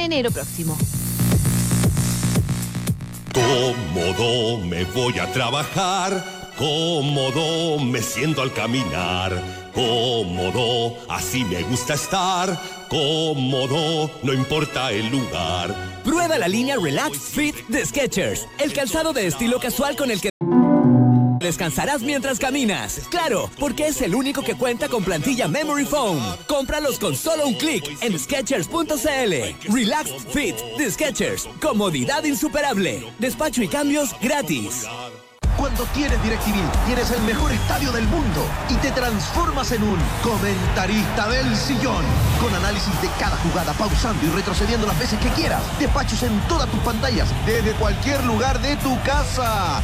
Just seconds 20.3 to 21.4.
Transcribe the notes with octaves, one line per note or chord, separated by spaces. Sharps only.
F3
B3
D4
C4
B2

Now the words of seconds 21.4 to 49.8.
descansarás mientras caminas. Claro, porque es el único que cuenta con plantilla Memory Foam. Cómpralos con solo un clic en Skechers.cl. Relax Fit de Skechers, comodidad insuperable. Despacho y cambios gratis. Cuando tienes DirecTV, tienes el mejor estadio del mundo y te transformas en un comentarista del sillón. Con análisis de cada jugada, pausando y retrocediendo las veces que quieras. Despachos en todas tus pantallas, desde cualquier lugar de tu casa.